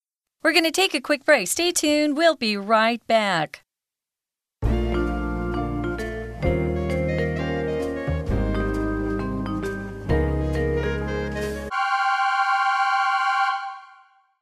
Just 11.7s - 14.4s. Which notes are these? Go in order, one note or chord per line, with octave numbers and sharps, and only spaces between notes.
G5 C6 C#6 F6 F#6